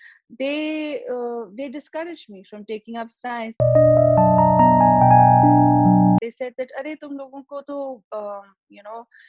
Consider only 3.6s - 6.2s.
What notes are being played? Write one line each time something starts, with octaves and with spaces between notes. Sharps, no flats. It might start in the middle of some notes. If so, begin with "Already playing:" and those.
Already playing: B2 D5 D#5
D4 D#5
E5
F#3 A5
A#5
B3 A#5
G#5
B2 G5
G#5
G5
D4
F#3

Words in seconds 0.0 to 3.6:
they uh, they discouraged me from taking up science.